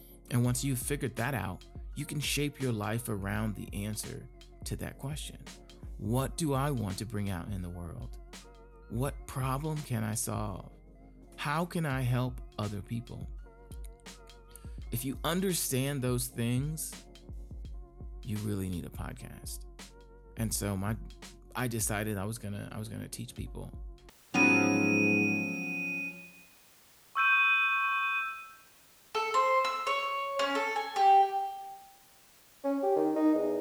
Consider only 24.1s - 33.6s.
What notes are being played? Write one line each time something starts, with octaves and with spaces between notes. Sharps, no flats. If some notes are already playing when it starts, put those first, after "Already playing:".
G#2 F3 F#3 B3 C#4 D#7 F7
C#6 E6 G6 D#7
A4
C5
E6
C#5
C#4
A4
G#5
G4
C#4
G4
D#3
D#4
E2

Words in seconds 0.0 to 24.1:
And once you've figured that out, you can shape your life around the answer to that question. What do I want to bring out in the world? What problem can I solve? How can I help other people? If you understand those things, you really need a podcast. And so my I decided I was going to I was going to teach people.